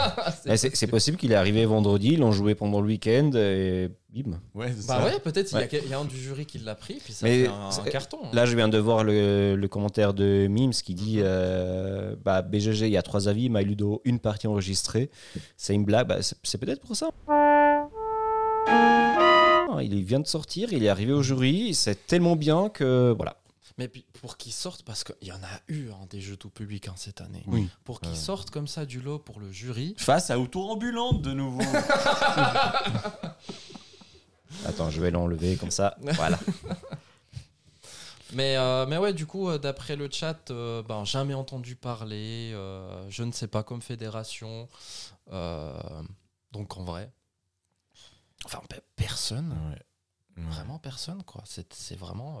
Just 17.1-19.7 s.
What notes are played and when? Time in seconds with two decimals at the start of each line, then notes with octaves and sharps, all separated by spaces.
17.30 D4
17.93 A4
18.67 A#3 G#5
19.18 F4 D#5 B5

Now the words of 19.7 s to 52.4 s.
hein. Il vient de sortir, il est arrivé au jury, c'est tellement bien que voilà. Mais puis, pour qu'ils sortent, parce qu'il y en a eu hein, des jeux tout public hein, cette année. Oui. Pour qu'ils Euh. sortent comme ça du lot pour le jury. Face à Autour Ambulante de nouveau. Attends, je vais l'enlever comme ça. Voilà. Mais, euh, mais ouais, du coup, euh, d'après le chat, euh, ben, jamais entendu parler. euh, je ne sais pas, comme fédération. euh, donc en vrai. Enfin, pe- personne. Ouais. Ouais. Vraiment personne, quoi. C'est c'est vraiment.